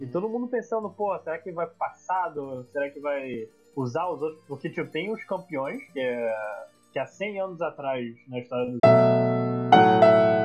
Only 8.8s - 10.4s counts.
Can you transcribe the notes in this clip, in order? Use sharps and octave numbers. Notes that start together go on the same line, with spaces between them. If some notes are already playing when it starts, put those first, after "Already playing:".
B2 F#3 A3 E5
A2 F#3 A3 F#5
E5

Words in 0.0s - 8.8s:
E todo mundo pensando, pô, será que vai pro passado? Será que vai usar os outros. Porque, tipo, tem os campeões, que, é, que há 100 anos atrás, na história do